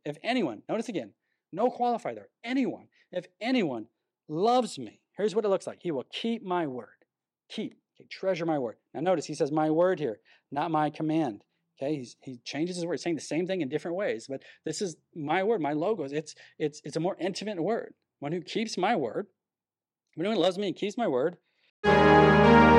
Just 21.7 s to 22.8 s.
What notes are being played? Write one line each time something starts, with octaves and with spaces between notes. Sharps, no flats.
D#2 D#3 G3 G#3 G#4
A#3 A#4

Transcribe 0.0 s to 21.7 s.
If anyone, notice again, no qualifier there, anyone, if anyone loves me, here's what it looks like. He will keep my word. Keep. Okay, treasure my word. Now notice he says my word here, not my command. Okay, He's, he changes his word, He's saying the same thing in different ways. But this is my word, my logos. It's it's it's a more intimate word. One who keeps my word, one who loves me and keeps my word,